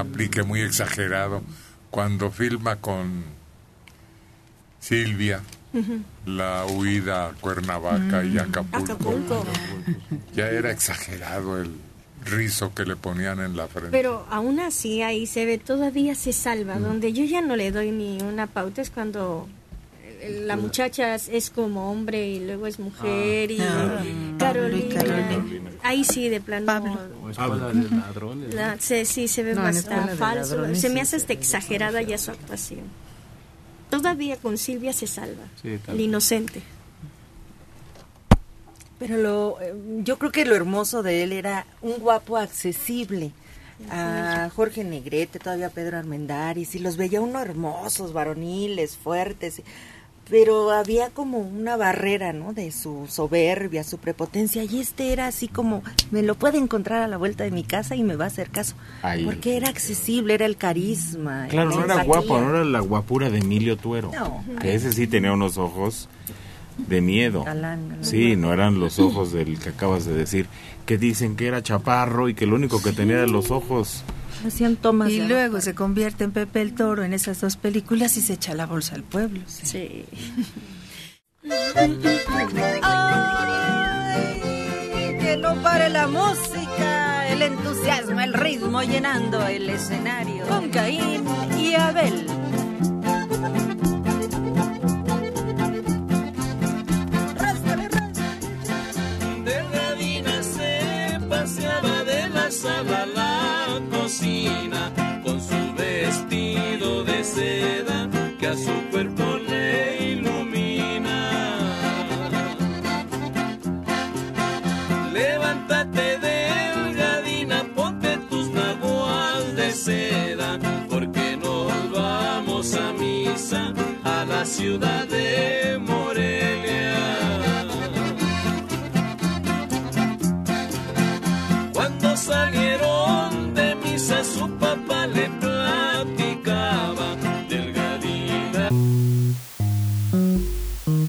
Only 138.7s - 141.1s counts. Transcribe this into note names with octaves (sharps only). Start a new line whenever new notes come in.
B2
G#2
F#3
G1
D#3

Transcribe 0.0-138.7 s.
aplique muy exagerado. Cuando filma con Silvia, la huida a Cuernavaca y Acapulco, Acapulco. ya era exagerado el rizo que le ponían en la frente. Pero aún así ahí se ve, todavía se salva. Donde yo ya no le doy ni una pauta es cuando la muchacha es- como hombre y luego es mujer y Ah. Carolina. Carolina. Ahí sí, de plano. O escuela de ladrones. la- sí, sí, se ve No, falso. Ladrones Se me hace hasta exagerada ya su actuación. Todavía con Silvia se salva. Sí, el inocente. Pero lo, eh, yo creo que lo hermoso de él era un guapo accesible. A Jorge Negrete, todavía Pedro Armendáriz, y los veía uno hermosos, varoniles, fuertes, pero había como una barrera, ¿no? De su soberbia, su prepotencia, y este era así como, me lo puede encontrar a la vuelta de mi casa y me va a hacer caso. Ahí. Porque era accesible, era el carisma. Claro, la no era empatía. guapo, no era la guapura de Emilio Tuero. No. Que ese sí tenía unos ojos de miedo. Galán, galán. Sí, no eran los ojos del que acabas de decir. Que dicen que era chaparro y que lo único que tenía eran los ojos. Hacían tomas Y luego se convierte en Pepe el Toro en esas dos películas y se echa la bolsa al pueblo. Sí. Que no pare la música, el entusiasmo, el ritmo llenando el escenario. Con Caín y Abel. Delgadina se paseaba de la sala seda que a su cuerpo le ilumina. Levántate delgadina, ponte tus naguas de seda porque nos vamos a misa a la ciudad de.